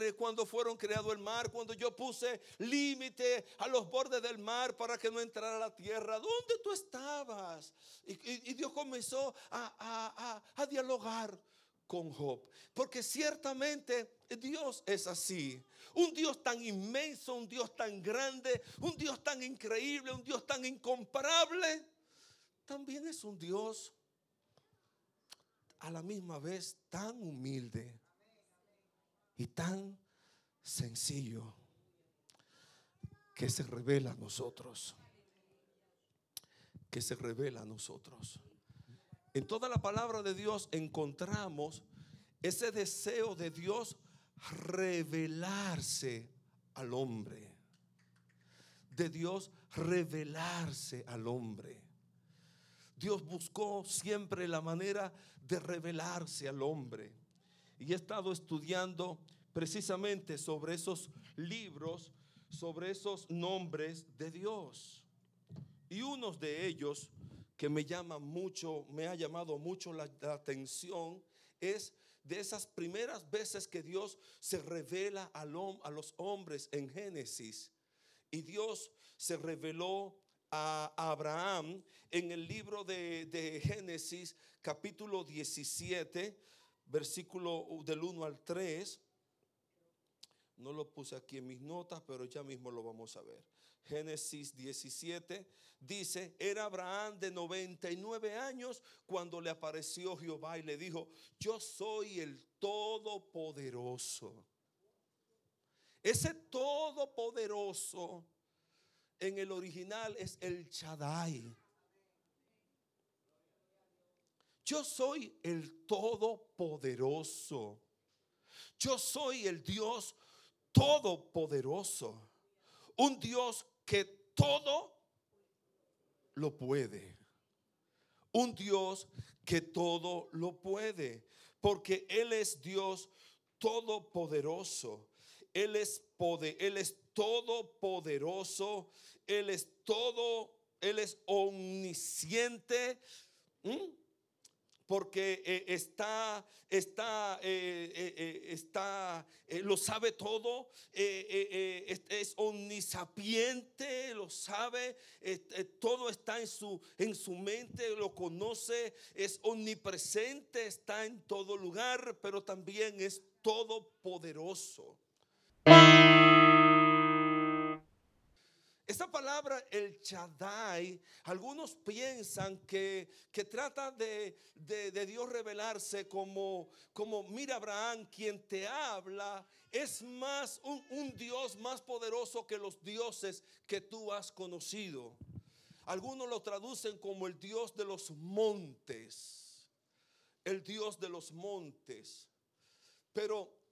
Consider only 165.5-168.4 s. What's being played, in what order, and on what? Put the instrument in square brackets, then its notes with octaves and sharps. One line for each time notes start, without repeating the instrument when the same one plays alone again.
[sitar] D#3 E4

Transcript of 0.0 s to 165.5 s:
cuando fueron creado el mar? Cuando yo puse límite a los bordes del mar para que no entrara la tierra. ¿Dónde tú estabas? Y, Dios comenzó a, a dialogar con Job. Porque ciertamente Dios es así. Un Dios tan inmenso, un Dios tan grande, un Dios tan increíble, un Dios tan incomparable. También es un Dios a la misma vez tan humilde y tan sencillo que se revela a nosotros. Que se revela a nosotros. En toda la palabra de Dios encontramos ese deseo de Dios revelarse al hombre. De Dios revelarse al hombre. Dios buscó siempre la manera de revelarse al hombre. Y he estado estudiando precisamente sobre esos libros, sobre esos nombres de Dios. Y unos de ellos que me llama mucho, me ha llamado mucho la, atención es de esas primeras veces que Dios se revela a los hombres en Génesis. Y Dios se reveló a Abraham en el libro de, de Génesis capítulo 17, versículo del 1 al 3. No lo puse aquí en mis notas, pero ya mismo lo vamos a ver. Génesis 17 dice, era Abraham de 99 años cuando le apareció Jehová y le dijo, yo soy el Todopoderoso. Ese Todopoderoso en el original es el Chadai. Yo soy el Todopoderoso. Yo soy el Dios Todopoderoso. Un Dios que todo lo puede. Un Dios que todo lo puede. Porque Él es Dios todopoderoso. Él es poder, Él es todopoderoso. Él es todo, Él es omnisciente porque eh, está, está, eh, eh, está, lo sabe todo, es, omnisapiente, lo sabe, todo está en su, en su mente, lo conoce, es omnipresente, está en todo lugar, pero también es todopoderoso.